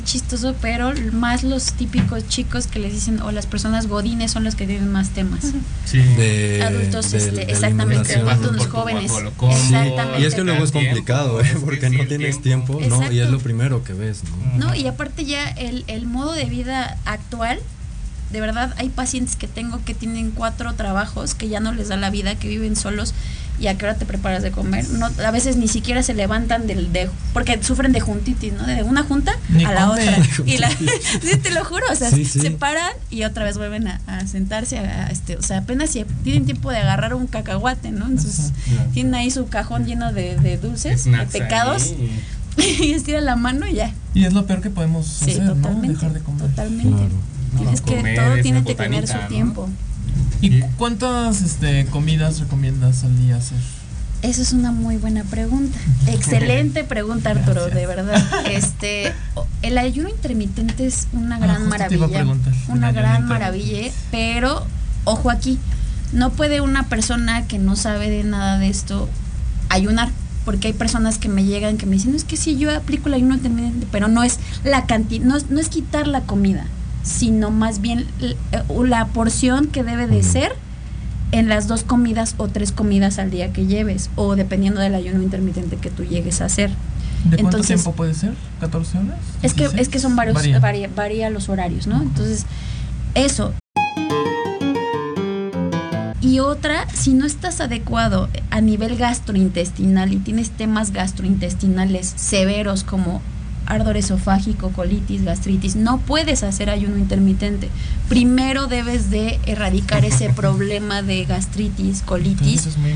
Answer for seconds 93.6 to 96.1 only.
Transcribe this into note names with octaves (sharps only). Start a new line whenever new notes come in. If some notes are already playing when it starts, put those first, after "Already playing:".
G#5
D#4
D3
A#4
G4
C#4
A#4
D3
G3
F2
E3
A2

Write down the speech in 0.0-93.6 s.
es chistoso, pero más los típicos chicos que les dicen o las personas godines son los que tienen más temas. Sí. de Adultos de- este, de exactamente, tu jóvenes. Exactamente. Y es que luego es complicado, ¿eh? es Porque que no tienes tiempo. tiempo, ¿no? Y es lo primero que ves, ¿no? No, y aparte ya el, el modo de vida actual, de verdad hay pacientes que tengo que tienen cuatro trabajos, que ya no les da la vida, que viven solos y a qué hora te preparas de comer. No, a veces ni siquiera se levantan del de porque sufren de juntitis, ¿no? De una junta Ni a la otra. Y la, sí, te lo juro, o sea, Sí, sí. se paran y otra vez vuelven a, a sentarse, a, a este, o sea, apenas si tienen tiempo de agarrar un cacahuate, ¿no? Entonces Ajá. tienen ahí su cajón lleno de, de dulces, de pecados, y estiran la mano y ya. Y es lo peor que podemos Sí, hacer, ¿no? Dejar de comer. Totalmente. Claro. Tienes que, todo tiene que tener su ¿no? tiempo. ¿Y cuántas este, comidas recomiendas al día hacer? Esa es una muy buena pregunta. Excelente pregunta, Arturo, Gracias. de verdad. Este, el ayuno intermitente es una Ah, gran maravilla. Una gran maravilla, pero ojo aquí, no puede una persona que no sabe de nada de esto ayunar. Porque hay personas que me llegan que me dicen, "No, es que sí, yo aplico el ayuno intermitente, pero no es la cantidad, no, es- no es quitar la comida, sino más bien eh, la porción que debe de ser en las dos comidas o tres comidas al día que lleves, o dependiendo del ayuno intermitente que tú llegues a hacer. ¿De cuánto Entonces- tiempo puede ser? ¿14 horas? Es que, es que son varios, Varía. varía, varía los horarios, ¿no? Entonces, eso.